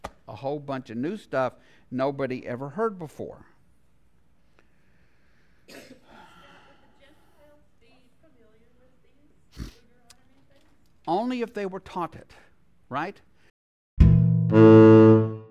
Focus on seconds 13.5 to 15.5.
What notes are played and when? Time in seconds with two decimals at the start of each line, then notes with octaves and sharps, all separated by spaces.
14.00 A#2 E3
14.52 A2